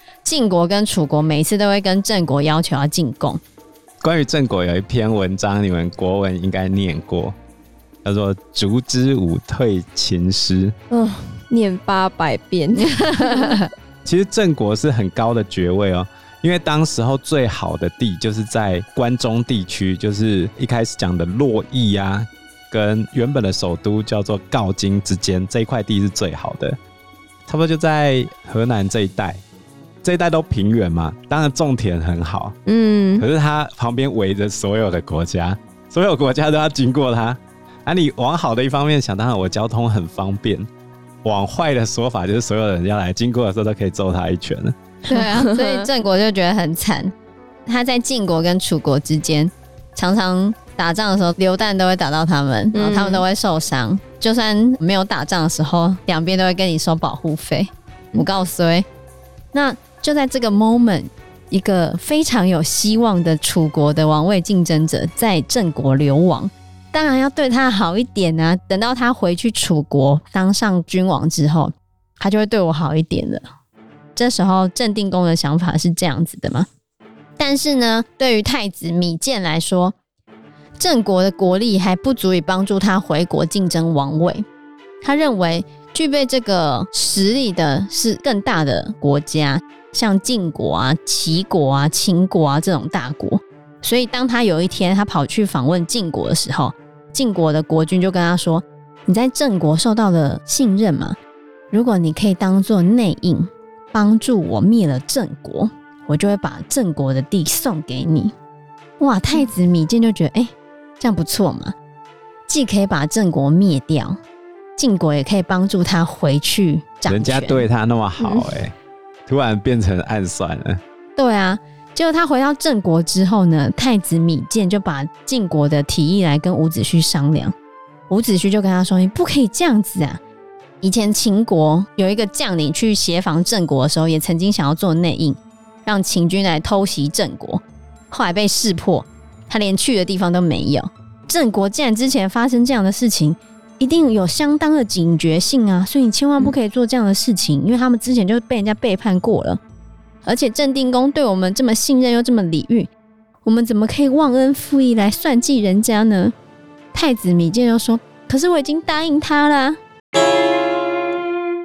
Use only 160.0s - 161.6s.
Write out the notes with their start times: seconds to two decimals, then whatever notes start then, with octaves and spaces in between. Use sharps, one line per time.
160.15 C#3 E4 F4